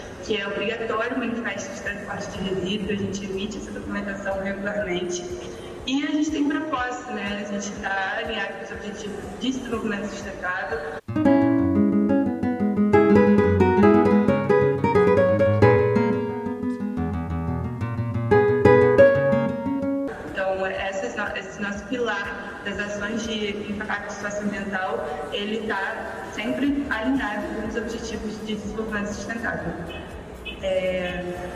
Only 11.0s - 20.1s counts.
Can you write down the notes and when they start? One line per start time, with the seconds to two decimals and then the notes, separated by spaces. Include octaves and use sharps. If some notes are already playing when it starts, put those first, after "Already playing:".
11.08 A#2
11.16 D#4
11.25 A#2 C#4 E4
11.41 A#2
11.58 F#2
11.75 G#3
11.92 G#3
12.09 C#4
12.26 B3
12.43 B3
12.60 G#3
12.77 G#3
12.92 C#3 E4 G#4
13.10 G#3
13.15 G#4 B4
13.27 G#3
13.38 G#4 B4
13.43 F#2
13.60 B3 F#4 A#4
13.77 G#3
13.83 E4 G#4
13.94 B3
14.05 G#4 B4
14.11 G#3
14.28 C#3 A#4 C#5
14.44 C#3
14.49 G#4 B4
14.61 C#3
14.78 C#3
14.84 A#4
14.95 F#3 G#4 B4
15.07 B4
15.12 G#2
15.17 A#4 C#5
15.28 G#2
15.39 A#4 C#5
15.45 G#2
15.62 A#2 G#4 B4
15.78 A#2
15.96 A#3
16.13 A#3
16.29 B3
16.46 B3
16.62 B3
16.80 G#3
16.97 E2
17.13 E2
17.30 E2
17.47 B2
17.64 A#3
17.81 A#2
17.98 A#2
18.14 A#2
18.31 B2 G#4 B4
18.48 B2
18.65 B2 G#4 B4
18.81 B2
18.98 A#3 A#4 C#5
19.15 C#3
19.32 A#3
19.49 A#3
19.66 C#4
19.82 C#4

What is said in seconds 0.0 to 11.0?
que é obrigatório o manifesto de transporte de resíduos, a gente emite essa documentação regularmente. E a gente tem propósito, né? A gente está alinhado com os objetivos de desenvolvimento sustentável.